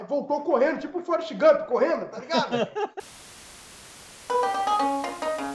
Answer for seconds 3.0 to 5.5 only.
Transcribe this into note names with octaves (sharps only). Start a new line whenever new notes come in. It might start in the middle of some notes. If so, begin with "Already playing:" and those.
B4
G4
G4
G#4
C#4
F4
D#4
C#3